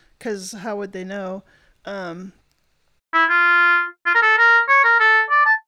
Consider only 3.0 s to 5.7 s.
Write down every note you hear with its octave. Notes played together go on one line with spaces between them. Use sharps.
E4
F4
F4
A#4
A4
A#4
C#5
A#4
A4
D5
A5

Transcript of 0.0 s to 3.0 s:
because how would they know um,